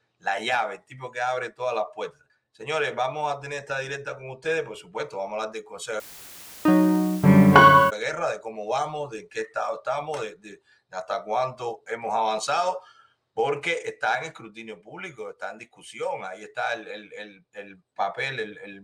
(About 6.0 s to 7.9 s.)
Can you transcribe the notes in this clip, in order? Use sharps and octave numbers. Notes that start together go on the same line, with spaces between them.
F#3 D#4
F#2 D3 F#3 G3
C#5 B5 C#6 F#6